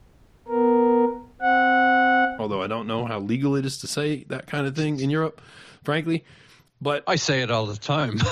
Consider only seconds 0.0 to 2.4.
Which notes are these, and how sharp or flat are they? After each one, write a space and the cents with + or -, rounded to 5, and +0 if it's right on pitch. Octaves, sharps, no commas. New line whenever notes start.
B3 +0 A#4 +0
C4 +0 F#5 -10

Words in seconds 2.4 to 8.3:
Although I don't know how legal it is to say that kind of thing in Europe, frankly. But I say it all the time.